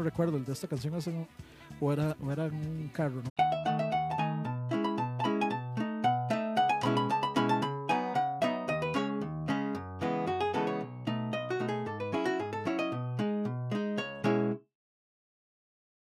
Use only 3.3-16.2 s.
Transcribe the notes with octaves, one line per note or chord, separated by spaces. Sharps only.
D#2 F#5
E5
D#3 A3 D#4 F#5
E5
D#2 F#5
A5
D#3 A3 D#4 G#5
B2 A5
G#3 C#4 E4
B5
B2 A5
A5
G#3 C#4 E4 B5
G#5
B2 A5
A3 D#4
B2 F#5
A3 D#4 E5
C#2 F#5
G#5
B2 G#3 C#4 E4 B5
B5
C#2 A5
B5
B2 G#3 C#4 E4 B5
A5
C#3 B5
F#3 B3 D#4 G#5
C#3 F#5
F#3 B3 D#4 E5
D#2 D#5
B4
C#3 G#3 C#4 C#5
D#2
C#3 G#3 C#4
F#2
C#3 E3 G#3 B3
F#2 F#4
G#4
C#3 E3 G#3 B3 A4
C#5
B1
B2 A3 D#4
B1 D#5
F#4
B2 A3 D#4
G#4
G#2 A4
B4
F#3 C#4 E4 G#4
F#4
G#2 G#4
A4
F#3 C#4 E4 C#5
D#5
B2
G#3 D#4
B2
G#3 D#4
C#2 C#5
B2 G#3 C#4 E4 C#5